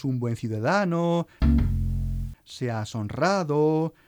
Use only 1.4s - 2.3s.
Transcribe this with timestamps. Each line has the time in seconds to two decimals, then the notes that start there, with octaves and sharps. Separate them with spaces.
1.42 C#2 A#3
1.58 F1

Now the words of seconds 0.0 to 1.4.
un buen ciudadano,